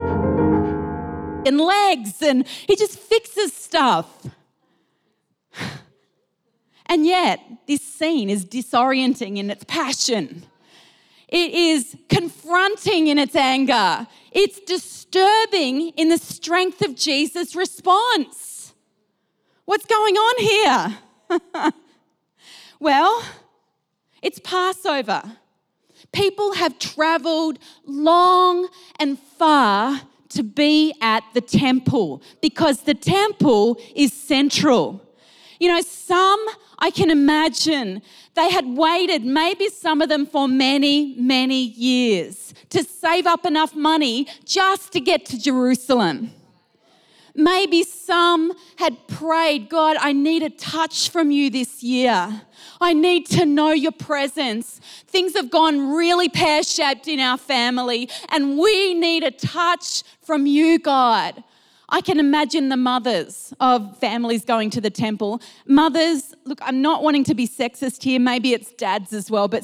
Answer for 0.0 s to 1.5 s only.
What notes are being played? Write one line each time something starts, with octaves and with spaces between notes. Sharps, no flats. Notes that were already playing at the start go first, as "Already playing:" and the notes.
Already playing: F1 A#4
D#2 D#3 G#3
F1 C5
D#2 D#3 G#3 A#4
D#2 G#4